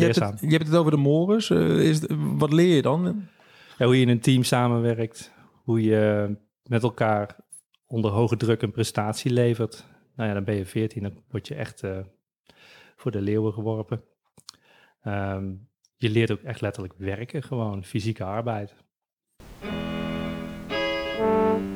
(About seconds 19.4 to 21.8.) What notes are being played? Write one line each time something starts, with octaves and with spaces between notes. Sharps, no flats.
E2 G#3
E4 G#4 C#5
G2 A3